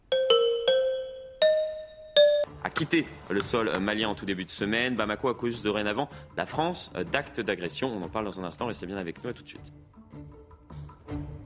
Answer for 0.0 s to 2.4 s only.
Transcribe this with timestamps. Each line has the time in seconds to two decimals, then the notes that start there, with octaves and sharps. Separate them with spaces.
0.12 C5
0.30 A#4
0.68 C5
1.42 D#5
2.17 D5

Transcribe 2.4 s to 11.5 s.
a quitté le sol malien en tout début de semaine. Bamako accuse dorénavant la France d'actes d'agression. On en parle dans un instant. Restez bien avec nous. À tout de suite.